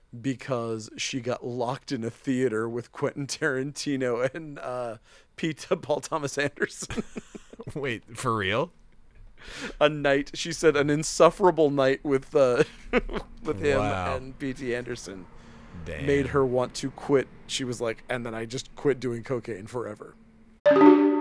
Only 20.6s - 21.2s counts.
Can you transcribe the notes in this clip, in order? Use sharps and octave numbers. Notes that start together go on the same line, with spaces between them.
D5
C#4
G4
D4
F#4